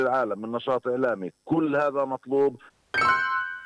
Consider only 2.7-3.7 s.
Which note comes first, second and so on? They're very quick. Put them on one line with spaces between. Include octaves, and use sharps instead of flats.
G6 C#7 E6 C6 F#6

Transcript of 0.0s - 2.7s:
العالم من نشاط إعلامي. كل هذا مطلوب